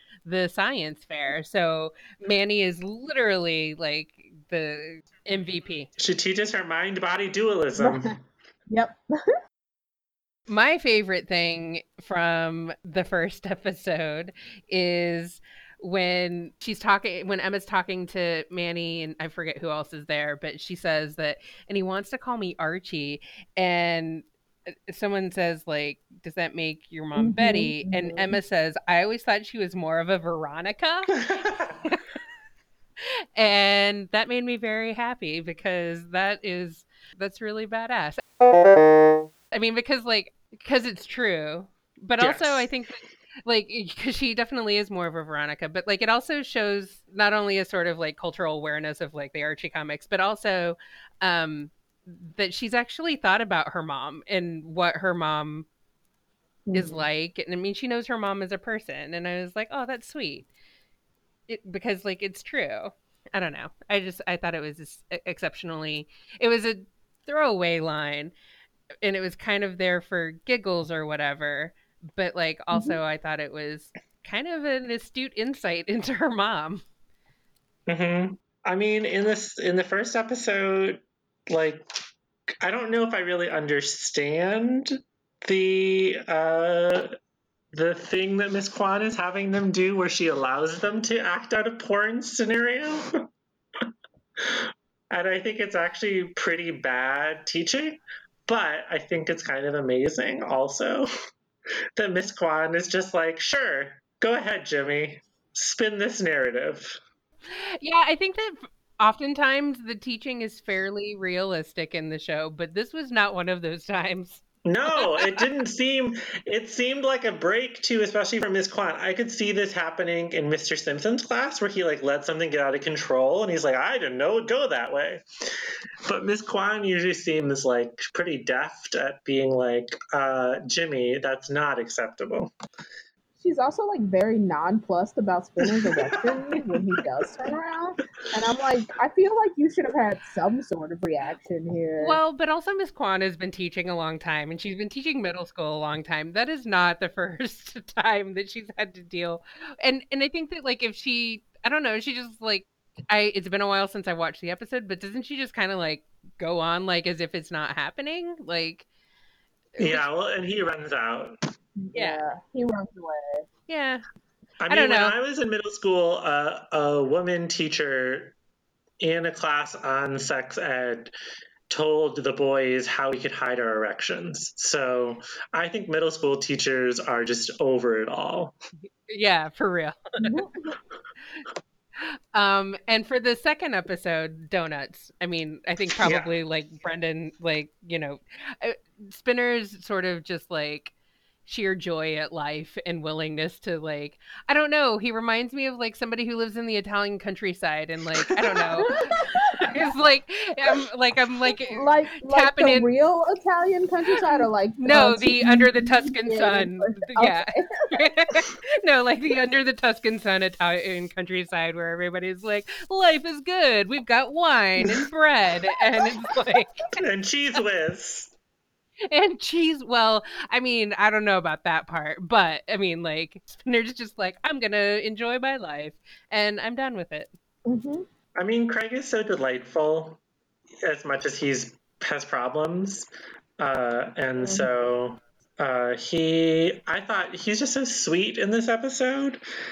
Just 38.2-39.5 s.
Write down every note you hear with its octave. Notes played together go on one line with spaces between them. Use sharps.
B3
F3
G3
D#3